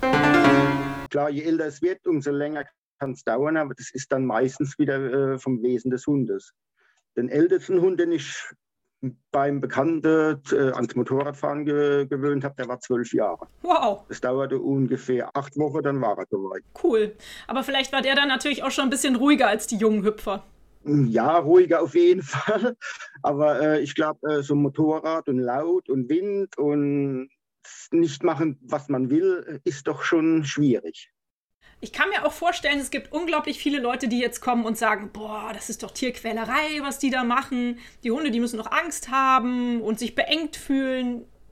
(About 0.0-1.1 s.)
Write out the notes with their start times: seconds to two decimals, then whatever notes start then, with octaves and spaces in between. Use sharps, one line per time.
0.03 C4
0.13 D3
0.23 D4
0.34 F4
0.44 C#3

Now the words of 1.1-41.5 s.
Klar, je älter es wird, umso länger kann es dauern, aber das ist dann meistens wieder äh, vom Wesen des Hundes. Den ältesten Hund, den ich beim Bekannten äh, ans Motorradfahren ge gewöhnt habe, der war zwölf Jahre. Wow. Das dauerte ungefähr acht Wochen, dann war er soweit. Cool. Aber vielleicht war der dann natürlich auch schon ein bisschen ruhiger als die jungen Hüpfer. Ja, ruhiger auf jeden Fall. Aber äh, ich glaube, äh, so Motorrad und Laut und Wind und nicht machen, was man will, ist doch schon schwierig. Ich kann mir auch vorstellen, es gibt unglaublich viele Leute, die jetzt kommen und sagen, boah, das ist doch Tierquälerei, was die da machen. Die Hunde, die müssen noch Angst haben und sich beengt fühlen.